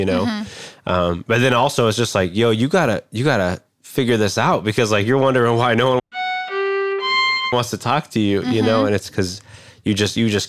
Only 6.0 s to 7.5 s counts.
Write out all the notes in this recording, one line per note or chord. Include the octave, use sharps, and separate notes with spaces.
F#5
G4
C6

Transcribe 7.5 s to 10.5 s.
wants to talk to you, you know, and it's because you just you just